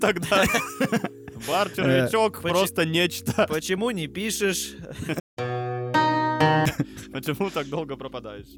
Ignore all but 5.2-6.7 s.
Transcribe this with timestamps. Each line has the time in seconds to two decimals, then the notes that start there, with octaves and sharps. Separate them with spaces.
5.38 B2
5.94 D#4
6.40 D#3